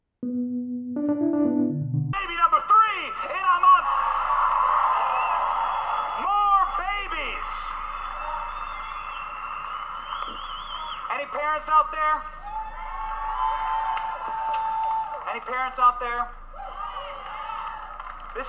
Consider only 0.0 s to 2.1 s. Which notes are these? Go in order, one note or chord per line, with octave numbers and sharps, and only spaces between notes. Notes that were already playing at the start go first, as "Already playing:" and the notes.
B3
D4
D4
E4
D4
B3
D3
B2
D3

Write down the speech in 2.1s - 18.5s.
baby number three in a month. More babies. Any parents out there? Any parents out there? This